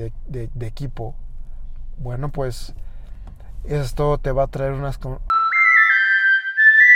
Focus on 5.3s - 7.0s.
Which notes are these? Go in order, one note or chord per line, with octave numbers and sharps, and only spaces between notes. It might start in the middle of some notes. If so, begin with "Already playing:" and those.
Already playing: E6
C7
B6
A6
G6
A6
A6
B6